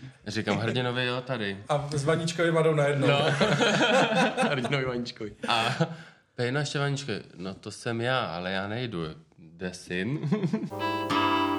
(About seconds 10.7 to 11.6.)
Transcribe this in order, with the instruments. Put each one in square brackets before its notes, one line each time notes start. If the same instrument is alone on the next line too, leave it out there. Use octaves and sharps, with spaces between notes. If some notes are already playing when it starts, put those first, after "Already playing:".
Already playing: [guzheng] G#2 G3 A#3
[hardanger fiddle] E4
[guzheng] G2 G3 A#3 [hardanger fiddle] E4